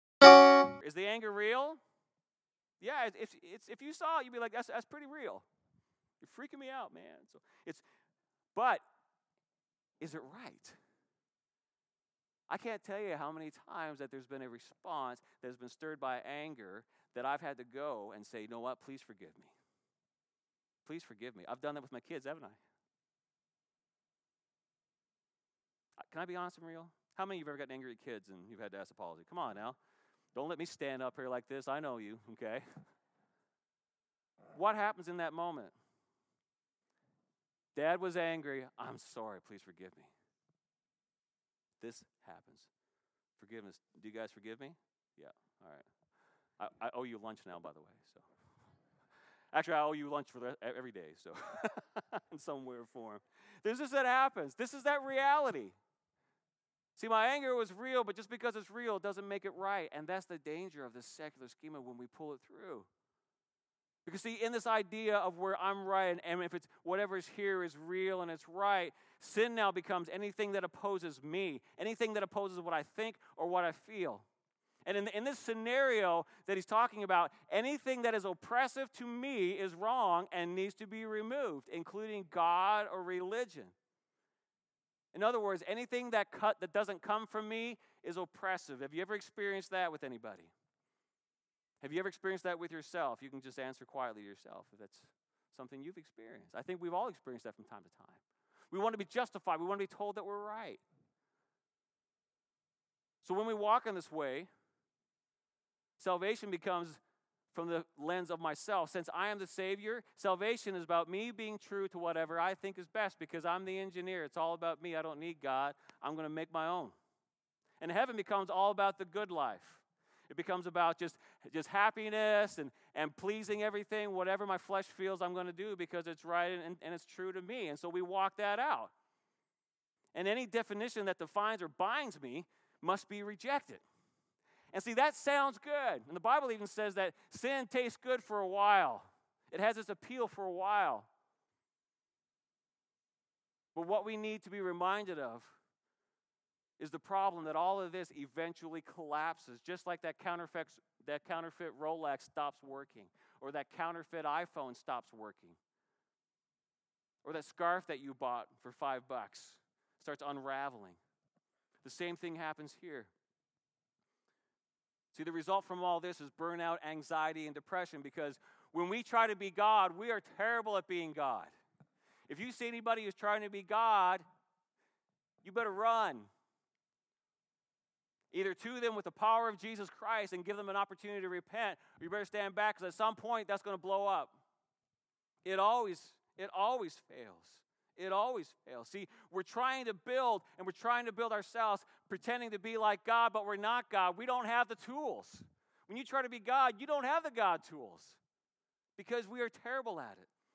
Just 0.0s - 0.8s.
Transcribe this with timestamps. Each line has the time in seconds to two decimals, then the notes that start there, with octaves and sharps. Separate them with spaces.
0.22 C#4 F#4 D6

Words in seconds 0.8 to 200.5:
Is the anger real? Yeah, if, if you saw it, you'd be like, that's, that's pretty real. You're freaking me out, man. So it's, but is it right? I can't tell you how many times that there's been a response that has been stirred by anger that I've had to go and say, you know what, please forgive me. Please forgive me. I've done that with my kids, haven't I? Can I be honest and real? How many of you have ever gotten angry at kids and you've had to ask apology? Come on now. Don't let me stand up here like this. I know you, okay? What happens in that moment? Dad was angry. I'm sorry. Please forgive me. This happens. Forgiveness. Do you guys forgive me? Yeah. All right. I, I owe you lunch now, by the way. So, actually, I owe you lunch for the, every day. So, in some weird or form, this is that happens. This is that reality. See, my anger was real, but just because it's real doesn't make it right. And that's the danger of this secular schema when we pull it through. Because, see, in this idea of where I'm right, and, and if it's whatever is here is real and it's right, sin now becomes anything that opposes me, anything that opposes what I think or what I feel. And in, in this scenario that he's talking about, anything that is oppressive to me is wrong and needs to be removed, including God or religion. In other words, anything that cut that doesn't come from me is oppressive. Have you ever experienced that with anybody? Have you ever experienced that with yourself? You can just answer quietly to yourself if that's something you've experienced. I think we've all experienced that from time to time. We want to be justified, we want to be told that we're right. So when we walk in this way, salvation becomes from the lens of myself. Since I am the Savior, salvation is about me being true to whatever I think is best because I'm the engineer. It's all about me. I don't need God. I'm going to make my own. And heaven becomes all about the good life. It becomes about just, just happiness and, and pleasing everything, whatever my flesh feels I'm going to do because it's right and, and it's true to me. And so we walk that out. And any definition that defines or binds me must be rejected. And see, that sounds good. And the Bible even says that sin tastes good for a while, it has its appeal for a while. But what we need to be reminded of is the problem that all of this eventually collapses, just like that counterfeit, that counterfeit Rolex stops working, or that counterfeit iPhone stops working, or that scarf that you bought for five bucks starts unraveling. The same thing happens here. See, the result from all this is burnout, anxiety, and depression because when we try to be God, we are terrible at being God. If you see anybody who's trying to be God, you better run either to them with the power of Jesus Christ and give them an opportunity to repent, or you better stand back because at some point that's going to blow up. It always, it always fails. It always fails. See, we're trying to build and we're trying to build ourselves, pretending to be like God, but we're not God. We don't have the tools. When you try to be God, you don't have the God tools because we are terrible at it.